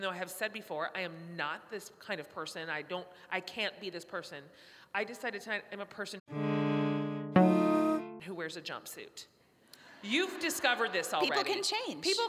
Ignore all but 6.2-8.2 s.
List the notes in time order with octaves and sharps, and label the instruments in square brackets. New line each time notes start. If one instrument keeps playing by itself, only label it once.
[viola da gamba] D3 G#3
[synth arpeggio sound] F#3 [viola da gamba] A3 F4 [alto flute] D#4